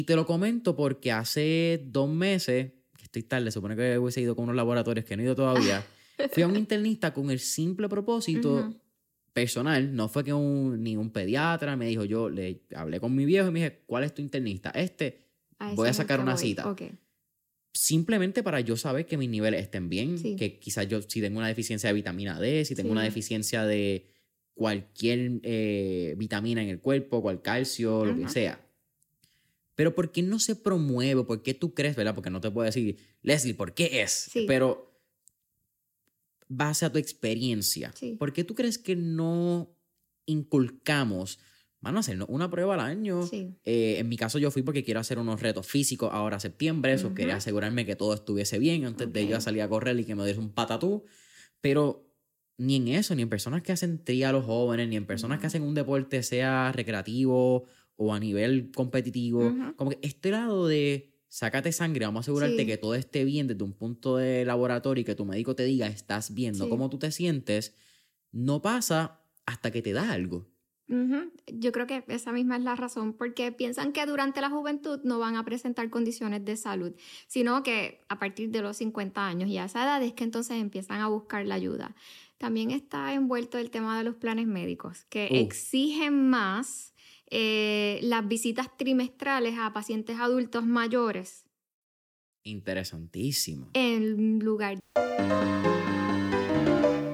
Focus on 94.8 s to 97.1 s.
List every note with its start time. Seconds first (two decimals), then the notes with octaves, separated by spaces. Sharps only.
94.96 B3 D5 F5
95.19 G2
95.30 C5 D#5
95.41 G2
95.64 F3 G#4 C5
95.87 G2
96.09 G2
96.32 B3 G4 B4
96.49 D#4
96.54 D2
96.66 D4 F4
96.77 D3
96.83 B4 D5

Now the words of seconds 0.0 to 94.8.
te lo comento porque hace dos meses, que estoy tarde, supone que hubiese ido con unos laboratorios que no he ido todavía, fui a un internista con el simple propósito personal, no fue que un, ni un pediatra me dijo, yo le hablé con mi viejo y me dije, ¿cuál es tu internista? Este, voy a sacar una voy. cita. Ok. Simplemente para yo saber que mis niveles estén bien, Sí. que quizás yo si tengo una deficiencia de vitamina D, si tengo Sí. una deficiencia de cualquier eh, vitamina en el cuerpo, cual calcio, lo que sea. Pero ¿por qué no se promueve? ¿Por qué tú crees, verdad? Porque no te puedo decir, Leslie, ¿por qué es? Sí. Pero base a tu experiencia. ¿por qué tú crees que no inculcamos, van a hacernos una prueba al año? Sí. Eh, en mi caso yo fui porque quiero hacer unos retos físicos ahora septiembre, eso Ujú. quería asegurarme que todo estuviese bien antes de Ok. yo salir a correr y que me diese un patatú, pero ni en eso, ni en personas que hacen tría a los jóvenes, ni en personas que hacen un deporte sea recreativo o a nivel competitivo, como que este lado de sácate sangre, vamos a asegurarte Sí. que todo esté bien desde un punto de laboratorio y que tu médico te diga estás bien, no Sí. cómo tú te sientes, no pasa hasta que te da algo. Yo creo que esa misma es la razón, porque piensan que durante la juventud no van a presentar condiciones de salud, sino que a partir de los 50 años y a esa edad es que entonces empiezan a buscar la ayuda. También está envuelto el tema de los planes médicos, que Uh. exigen más eh, las visitas trimestrales a pacientes adultos mayores Interesantísimo. En lugar